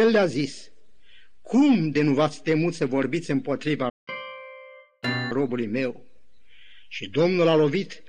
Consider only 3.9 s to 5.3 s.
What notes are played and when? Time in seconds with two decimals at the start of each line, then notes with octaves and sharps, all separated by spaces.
4.09 C5 D5
5.04 B2 C#4 G4 F5 A6